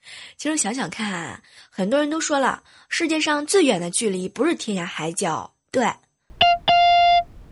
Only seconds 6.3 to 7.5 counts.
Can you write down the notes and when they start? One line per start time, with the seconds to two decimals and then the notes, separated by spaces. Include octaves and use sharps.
6.42 F5
6.69 F5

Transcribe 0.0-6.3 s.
其实想想看啊，很多人都说了，世界上最远的距离不是天涯海角。对，